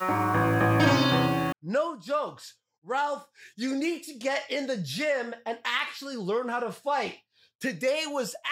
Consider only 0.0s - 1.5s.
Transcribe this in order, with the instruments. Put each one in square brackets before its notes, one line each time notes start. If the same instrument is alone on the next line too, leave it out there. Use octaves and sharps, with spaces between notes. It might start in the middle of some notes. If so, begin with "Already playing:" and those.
Already playing: [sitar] F#3
[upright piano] G#2
A1
A1
[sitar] D#4
[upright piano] C3 [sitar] C#4
[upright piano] E2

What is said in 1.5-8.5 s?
No jokes. Ralph, you need to get in the gym and actually learn how to fight. Today was